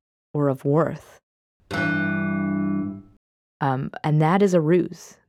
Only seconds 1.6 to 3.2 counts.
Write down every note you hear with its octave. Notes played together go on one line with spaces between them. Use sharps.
G2 E3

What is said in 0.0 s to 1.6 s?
we're of worth.